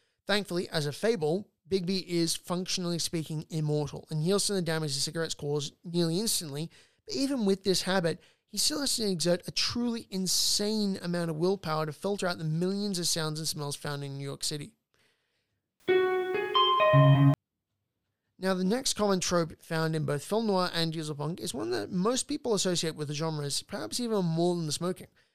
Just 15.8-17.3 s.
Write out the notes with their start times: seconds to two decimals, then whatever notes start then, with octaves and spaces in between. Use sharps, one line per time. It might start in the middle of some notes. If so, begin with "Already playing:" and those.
15.89 F#4
16.34 G#4
16.55 C6
16.80 D#5
16.93 C#3
17.15 C#3